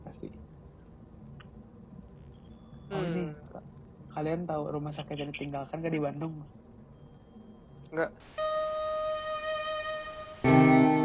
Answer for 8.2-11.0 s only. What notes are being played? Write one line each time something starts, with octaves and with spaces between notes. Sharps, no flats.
D#5
C3 D#3 A3 G4